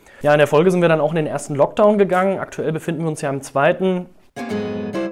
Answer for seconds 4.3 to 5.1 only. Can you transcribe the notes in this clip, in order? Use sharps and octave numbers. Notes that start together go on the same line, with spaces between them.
A#3 B3 C#4 E4 G4 C5
F2 G#2 F#3 G#3 B3
F#3 G3 E4 C5